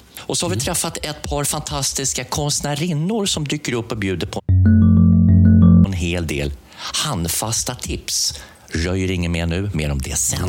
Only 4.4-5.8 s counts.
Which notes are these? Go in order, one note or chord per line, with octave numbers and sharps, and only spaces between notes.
F#2
A3
F3
F3
F#2
F#2
A3
F3